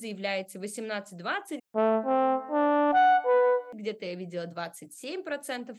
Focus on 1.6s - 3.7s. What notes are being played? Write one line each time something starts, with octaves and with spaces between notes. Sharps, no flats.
A3
C4
D4
F#5
B4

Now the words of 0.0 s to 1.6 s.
заявляете 18-20%,